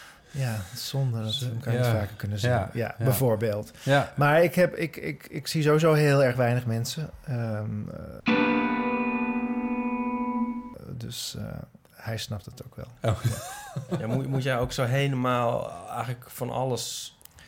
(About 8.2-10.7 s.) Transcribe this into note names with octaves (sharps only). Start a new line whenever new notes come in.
A#3 B3 D4 G4 B4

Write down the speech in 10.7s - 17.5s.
dus eh, hij snapt het ook wel. Ja, moet, moet jij ook zo helemaal eigenlijk van alles...